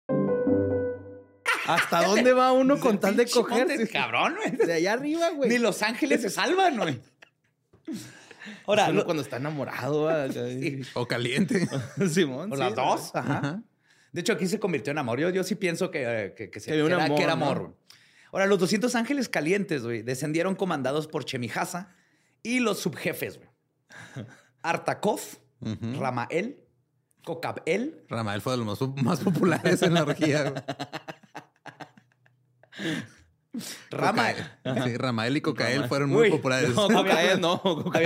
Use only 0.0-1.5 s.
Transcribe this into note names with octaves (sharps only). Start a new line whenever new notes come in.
D3 G3 C5
B4
G2 B4
B4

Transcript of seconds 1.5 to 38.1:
¿Hasta dónde va uno con tal de coger? monte, cabrón, güey. De allá arriba, güey. Ni los ángeles se salvan, güey. Ahora, Uno lo- cuando está enamorado, ah. O caliente. Simón. sí, las dos. Ajá. Ajá. De hecho, aquí se convirtió en amor. Yo, yo sí pienso que, eh, que, que se- Que era, amor, que era amor. Ahora, los 200 ángeles calientes, güey, descendieron comandados por Chemijasa y los subjefes, güey. Artakov, Ramael, Kokabel, Ramael fue de los más, más populares en la orgía. güey. Ramael. Sí, Ramael y Cocael fueron muy Uy, populares. No, Cocael, no. Cocael.